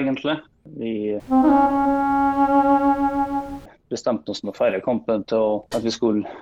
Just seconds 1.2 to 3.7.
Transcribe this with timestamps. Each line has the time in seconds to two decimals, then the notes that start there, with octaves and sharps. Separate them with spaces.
1.29 C4
1.43 D#4
1.49 C#4
1.68 C#4
1.87 C#4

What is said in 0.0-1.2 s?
egentlig. Vi